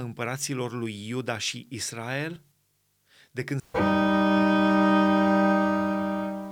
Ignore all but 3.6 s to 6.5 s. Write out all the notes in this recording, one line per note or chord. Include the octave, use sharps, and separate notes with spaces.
G3 D#4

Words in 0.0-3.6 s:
împăraților lui Iuda și Israel? De când